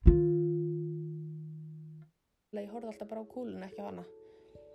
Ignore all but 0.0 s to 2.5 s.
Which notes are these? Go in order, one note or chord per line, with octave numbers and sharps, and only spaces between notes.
D#3 F4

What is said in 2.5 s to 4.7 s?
að ég horfði alltaf bara á kúlun ekki á hana.